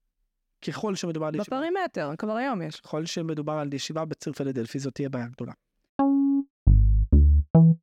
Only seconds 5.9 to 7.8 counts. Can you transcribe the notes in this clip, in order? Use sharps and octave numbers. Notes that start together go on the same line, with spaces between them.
C#4
G#1
D2
E3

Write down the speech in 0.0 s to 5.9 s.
ככל שמדובר על ישיבה, בפרימטר, כבר היום יש. ככל שמדובר על ישיבה בציר פילדלפי, זאת תהיה בעיה גדולה.